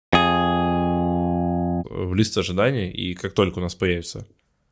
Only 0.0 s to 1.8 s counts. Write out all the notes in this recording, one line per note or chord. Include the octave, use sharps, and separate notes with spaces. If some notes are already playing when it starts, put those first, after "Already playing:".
F2 G#4